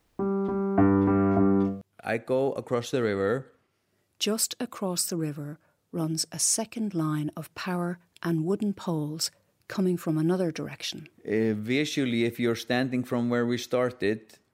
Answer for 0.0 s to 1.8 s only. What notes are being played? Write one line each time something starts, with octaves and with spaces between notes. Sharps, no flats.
G3
G3
G2
G3
G2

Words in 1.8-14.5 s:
i go across the river Just across the river runs a second line of power and wooden poles coming from another direction. uh, visually if you're standing from where we started